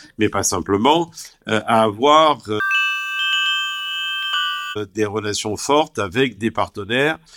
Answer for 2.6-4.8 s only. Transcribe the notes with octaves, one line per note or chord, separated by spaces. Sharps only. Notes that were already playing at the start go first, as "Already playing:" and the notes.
Already playing: D6 G6
E7
F#7
G7
F#7
G7
G7
D6 F#6 F#7